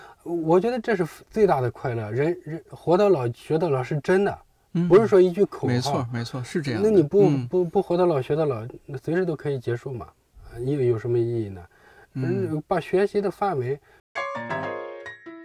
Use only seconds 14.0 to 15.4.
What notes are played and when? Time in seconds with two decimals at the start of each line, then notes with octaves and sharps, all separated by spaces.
14.15 C#5 C6 D6 G#6 C7 C#7
14.35 A#2 D5 A#5 A6
14.49 G#1 G3 C4 E5 A#5 G#6
14.63 F4 G#4 A#4 C5 C#5 D#5
15.06 A#6
15.26 E4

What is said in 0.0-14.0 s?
我觉得这是最大的快乐。人人活到老学到老是真的，不是说一句口号。没错，没错，是这样。那你不不不活到老学到老，那随时都可以结束嘛？又有什么意义呢？嗯，把学习的范围